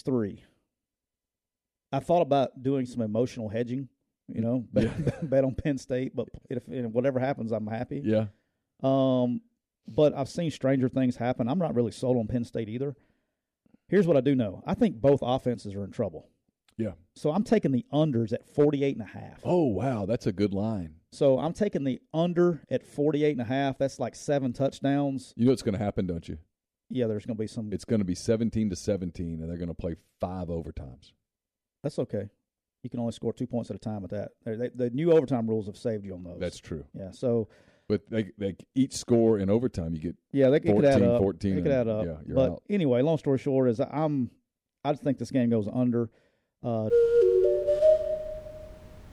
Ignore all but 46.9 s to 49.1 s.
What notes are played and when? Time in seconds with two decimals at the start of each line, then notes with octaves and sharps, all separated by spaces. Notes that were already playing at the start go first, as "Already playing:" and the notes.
Already playing: A#4
47.22 F#4
47.44 D5
47.67 D5
47.81 D#5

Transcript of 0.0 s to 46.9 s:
three. I thought about doing some emotional hedging, you know, bet, bet on Penn State, but if if whatever happens, I'm happy. Yeah. Um, but I've seen stranger things happen. I'm not really sold on Penn State either. Here's what I do know: I think both offenses are in trouble. Yeah. So I'm taking the unders at 48 and a half. Oh wow, that's a good line. So I'm taking the under at 48 and a half. That's like seven touchdowns. You know what's going to happen, don't you? Yeah, there's going to be some It's going to be seventeen to seventeen, and they're going to play five overtimes. That's okay. You can only score two points at a time at that. They, the new overtime rules have saved you on those. That's true. yeah. So But they they each score in overtime. You get yeah, they it could add 14, up. 14, it could add up. yeah, you're but out. anyway, long story short is I'm I just think this game goes under. Uh,